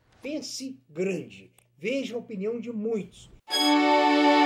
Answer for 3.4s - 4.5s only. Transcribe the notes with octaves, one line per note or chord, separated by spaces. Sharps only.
D4 F#4 A4 G#6